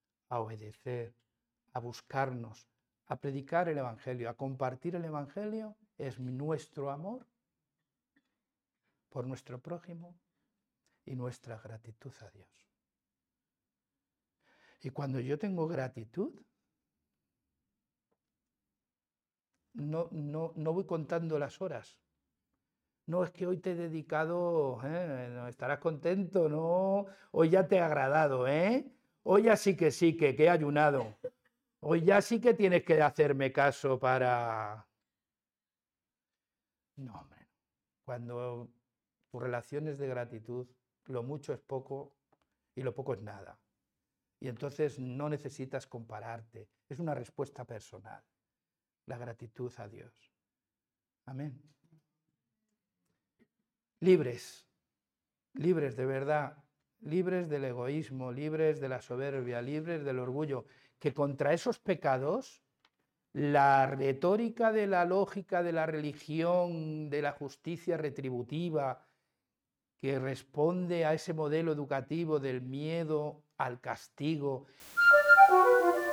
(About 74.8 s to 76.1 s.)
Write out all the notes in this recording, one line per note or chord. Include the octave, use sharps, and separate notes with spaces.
F6
D5
F6
G5
F#4
B4
F4
D5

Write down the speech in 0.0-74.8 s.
a obedecer, a buscarnos, a predicar el Evangelio, a compartir el Evangelio, es nuestro amor por nuestro prójimo y nuestra gratitud a Dios. Y cuando yo tengo gratitud, no, no, no voy contando las horas, no es que hoy te he dedicado, ¿eh? estarás contento, no, hoy ya te ha agradado, ¿eh? Hoy ya sí que sí, que, que he ayunado. Hoy ya sí que tienes que hacerme caso para... No, hombre. Cuando tu relación es de gratitud, lo mucho es poco y lo poco es nada. Y entonces no necesitas compararte. Es una respuesta personal. La gratitud a Dios. Amén. Libres, libres de verdad, libres del egoísmo, libres de la soberbia, libres del orgullo, que contra esos pecados la retórica de la lógica de la religión, de la justicia retributiva, que responde a ese modelo educativo del miedo al castigo